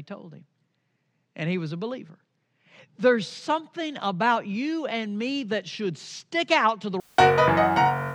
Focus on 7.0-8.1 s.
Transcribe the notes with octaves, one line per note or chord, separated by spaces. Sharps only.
F#1 F#4 A#4
B4 D#5
F#2 E3
D#5 F#5
F#1 F#5 A#5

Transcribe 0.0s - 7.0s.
told him. And he was a believer. There's something about you and me that should stick out to the